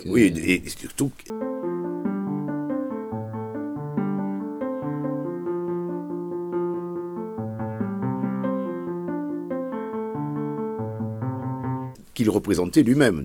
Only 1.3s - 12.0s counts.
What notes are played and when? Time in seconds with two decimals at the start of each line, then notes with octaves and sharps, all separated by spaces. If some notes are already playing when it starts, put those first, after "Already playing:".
Already playing: A3
1.41 C4
1.63 F3
1.84 D4
2.05 G3
2.26 D3
2.48 D4
2.70 C4
2.90 A3
3.12 A2
3.33 A3
3.55 D4
3.76 D3
3.97 G3
4.18 D4
4.40 A3
4.61 C4
4.82 D3
5.04 C4
5.25 F3
5.46 F3
5.68 F3
5.89 D4
6.10 F3
6.31 F3
6.52 F3
6.74 F3
6.96 F3
7.16 A3
7.38 A2
7.59 A2
7.80 G3
8.02 C3
8.23 G3
8.44 C4
8.66 F3
8.87 F3
9.08 D4
9.29 F3
9.50 C4
9.72 A3
9.93 A3
10.15 D3
10.36 A3
10.58 A3
10.78 A2
11.00 A2
11.22 C3
11.42 C3
11.63 C3